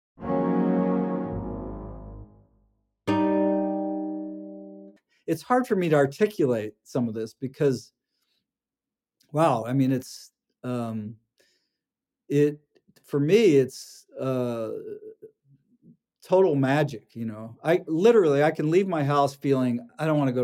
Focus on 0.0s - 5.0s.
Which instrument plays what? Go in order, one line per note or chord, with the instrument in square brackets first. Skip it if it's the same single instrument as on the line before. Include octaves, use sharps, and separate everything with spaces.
[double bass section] D#3 F3 F#3 G#3 A#3 C#4
G#1
[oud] G3 D#4